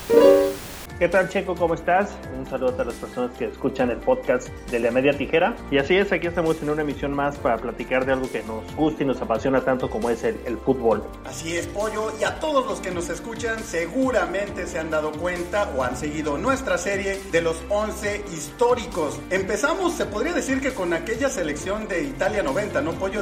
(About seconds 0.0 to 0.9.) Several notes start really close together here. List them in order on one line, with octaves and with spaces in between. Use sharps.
A#4 D4 B4 C#5 G4